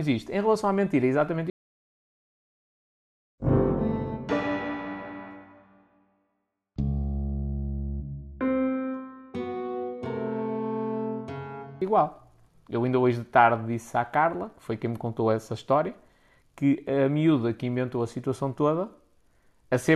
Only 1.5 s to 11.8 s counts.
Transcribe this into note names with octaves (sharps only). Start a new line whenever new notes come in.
G1 D#2 C3
A3
A#1 G2 B4 D5
C#2
C4
B3 F#4
C3 A3 A#4
C#3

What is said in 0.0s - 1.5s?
existe. Em relação à mentira, é exatamente